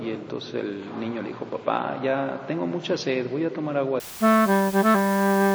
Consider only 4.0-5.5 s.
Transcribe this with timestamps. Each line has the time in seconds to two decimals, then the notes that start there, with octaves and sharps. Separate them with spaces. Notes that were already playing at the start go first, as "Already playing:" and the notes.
4.20 A3
4.47 G3
4.72 G3
4.83 A3
4.94 G3